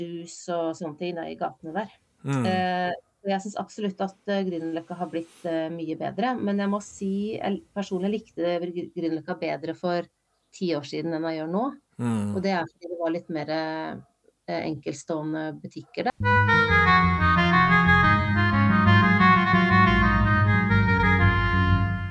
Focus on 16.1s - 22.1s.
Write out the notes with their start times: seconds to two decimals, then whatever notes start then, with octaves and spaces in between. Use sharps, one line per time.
16.20 G#2 B4
16.36 G#2
16.48 D#3 A#4
16.70 F2 G#4
16.86 F3 F#4
17.03 F2
17.20 F2 D#4
17.36 F3 F4
17.53 F1 F#4
17.69 F3 G#4
17.86 F1 G#4
18.03 G#2 D#4
18.20 G#2
18.36 G#2 F4
18.53 G#2 C#4
18.69 F#3 D#4
18.86 G#2 F4
19.03 F#3 G#4
19.20 F#3 F#4
19.36 F#3 F4
19.46 F#4
19.53 F#3 F4
19.70 G#2 F#4
19.86 A#1 F4
20.03 G#2 D#4
20.20 G#2
20.25 D#4
20.37 G#2
20.47 G#4
20.54 F#3
20.70 G#1 A#4
20.87 F#2 A#4
20.99 A#4
21.03 F#2 G#4
21.20 G#1 F4
21.37 G#1
21.53 F#2
21.70 G#1